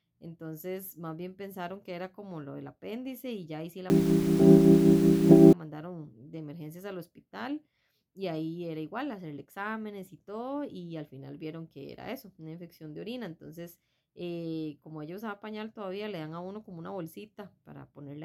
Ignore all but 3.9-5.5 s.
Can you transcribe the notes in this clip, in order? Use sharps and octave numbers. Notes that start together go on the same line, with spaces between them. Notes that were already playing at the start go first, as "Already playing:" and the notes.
Already playing: E3 G3 C#4 E4 G4
E3 G3 C#4 E4 G4
E3 G3 C#4 E4 G4